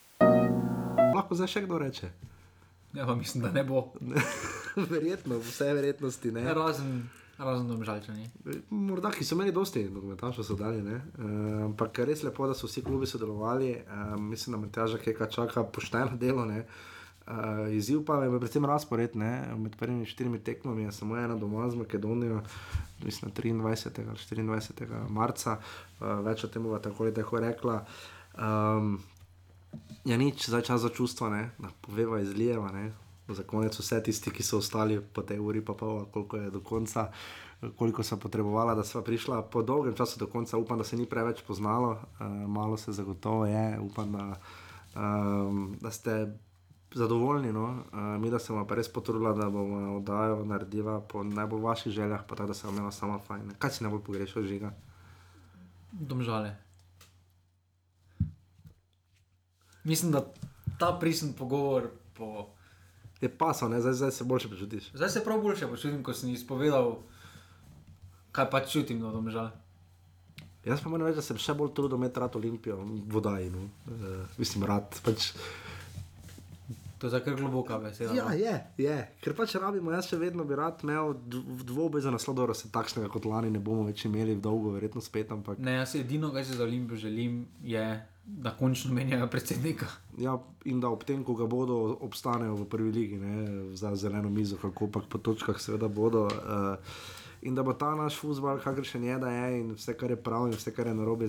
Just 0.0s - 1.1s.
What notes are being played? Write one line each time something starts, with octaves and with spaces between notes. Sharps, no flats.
C#2 B2 F#3 A#3 D#5
B2 E5